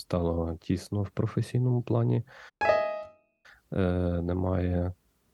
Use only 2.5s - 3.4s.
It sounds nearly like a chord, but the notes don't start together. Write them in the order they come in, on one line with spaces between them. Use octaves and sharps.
G#5 E5 D#5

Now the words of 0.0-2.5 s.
стало тісно в професійному плані.